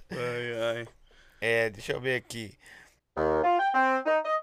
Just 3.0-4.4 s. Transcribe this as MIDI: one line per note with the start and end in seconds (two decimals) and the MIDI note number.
3.17 3.40 39
3.43 3.59 65
3.59 3.69 79
3.74 3.98 60
4.06 4.18 63
4.25 4.35 75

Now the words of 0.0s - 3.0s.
Ai, ai. É, deixa eu ver aqui.